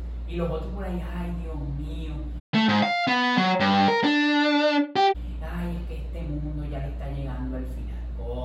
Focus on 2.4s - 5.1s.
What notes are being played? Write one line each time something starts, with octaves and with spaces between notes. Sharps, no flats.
A3
G#2
F5
B3
F#3
G2
A#4
D4
G4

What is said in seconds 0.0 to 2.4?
Y los otros por ahí, ay, Dios mío,